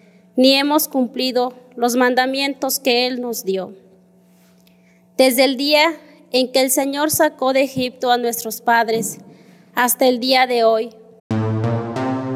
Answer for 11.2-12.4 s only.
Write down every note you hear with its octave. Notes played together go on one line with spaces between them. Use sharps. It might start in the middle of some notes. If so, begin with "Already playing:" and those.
A2
A#2
C3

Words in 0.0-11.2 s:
ni hemos cumplido los mandamientos que Él nos dio. Desde el día en que el Señor sacó de Egipto a nuestros padres hasta el día de hoy,